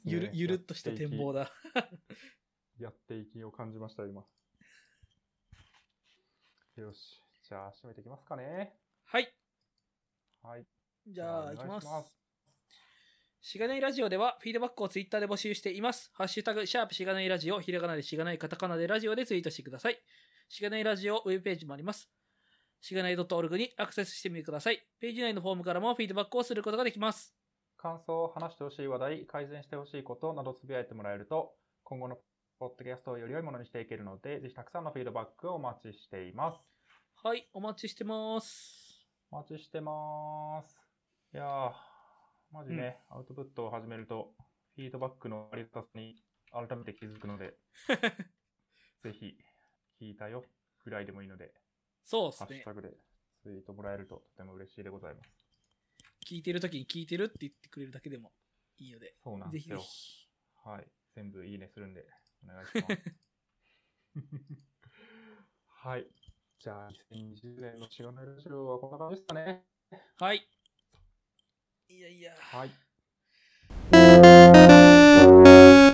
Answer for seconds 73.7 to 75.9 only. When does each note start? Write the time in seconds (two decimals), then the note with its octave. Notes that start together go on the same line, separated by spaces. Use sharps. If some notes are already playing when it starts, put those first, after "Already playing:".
73.93 F2 F3 E4
74.23 F4
74.54 D#4
74.69 D4
75.15 F#2 F#3
75.45 C#4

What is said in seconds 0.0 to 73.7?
ゆる、ゆるっとした展望だ。やっていきを感じました、今。よし。じゃあ、締めていきますかね。はい。はい。じゃあ、いきます。しがないラジオでは、フィードバックをツイッターで募集しています。ハッシュタグ、シャープしがないラジオ、ひらがなでしがないカタカナでラジオでツイートしてください。しがないラジオウェブページもあります。しがない .org にアクセスしてみてください。ページ内のフォームからもフィードバックをすることができます。感想、話してほしい話題、改善してほしいことなどつぶやいてもらえると、今後のポッドキャストをより良いものにしていけるので、ぜひたくさんのフィードバックをお待ちしています。はい、お待ちしてます。お待ちしてます。いやー、マジね、アウトプットを始めると、フィードバックのありがたさに改めて気づくので、ぜひ、聞いたよ、ぐらいでもいいので、そうですねハッシュ。タグでツイートもらえるととても嬉しいでございます。聞いてる時に聞いてるって言ってくれるだけでもいいので、そうなんぜひぜですよ。ひ。はい。全部いいねするんで、お願いします。はい。じゃあ、2020年のしがないラジオはこんな感じですかね。はい。いやいや。はい。